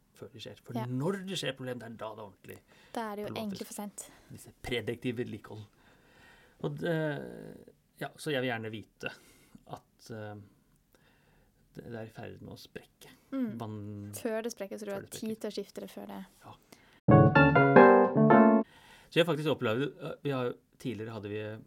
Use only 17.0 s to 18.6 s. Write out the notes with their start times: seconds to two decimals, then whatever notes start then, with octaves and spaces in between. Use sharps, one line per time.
17.08 C2 G#2 D3 E3 C#5 F#5
17.35 D#2 D3 C#4 A5 F6
17.55 C#3 B4 F5
17.76 G3 B3 A#4 C5 G#5 A5
18.15 D3 A3
18.30 A3 A#3 C#4 F4 A4